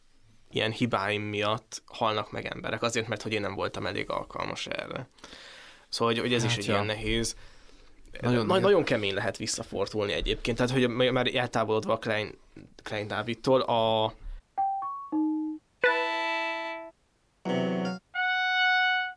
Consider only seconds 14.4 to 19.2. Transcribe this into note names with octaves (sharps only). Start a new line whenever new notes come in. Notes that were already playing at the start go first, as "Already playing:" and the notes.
G5
C#6
D#4
E4 B4 A5 A6
E2 C3 F#3
F5
F#5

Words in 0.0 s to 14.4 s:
ilyen hibáim miatt halnak meg emberek, azért, mert hogy én nem voltam elég alkalmas erre. Szóval, hogy, hogy ez Hát is egy ja. ilyen nehéz. Nagyon nehéz. nagyon kemény lehet visszafordulni egyébként, tehát hogy már eltávolodva a Klein, Klein Dávidtól, a,